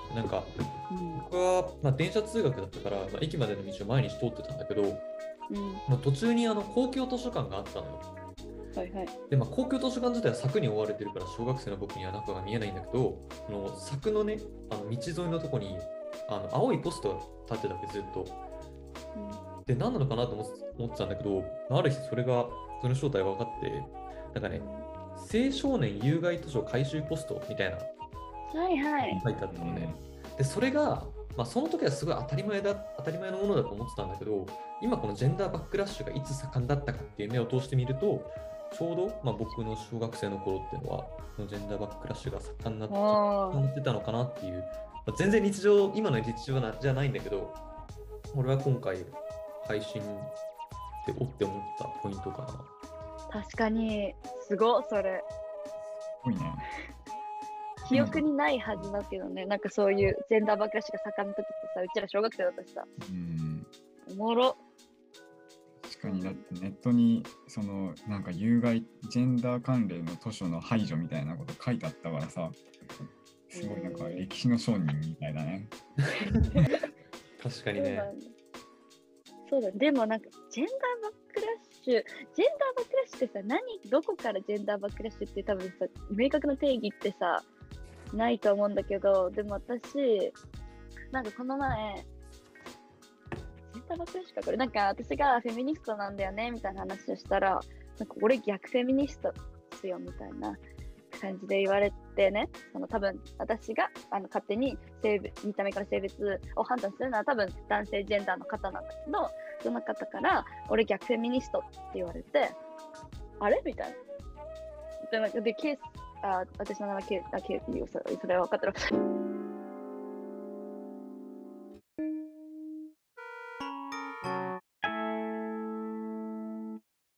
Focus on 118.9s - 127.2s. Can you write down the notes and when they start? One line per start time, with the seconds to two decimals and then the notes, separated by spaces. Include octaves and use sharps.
118.91 G#3 C4 D4 F4 F#4 G#4
121.99 D#4
123.17 A#4 B4
123.60 C#4 A#5 B5 C#6
123.92 A4 A#4 D#6 A#6 D7
124.24 C3 F#3 C#4 A5 C#6 A6
124.84 A3 E4 A4 E5 G#5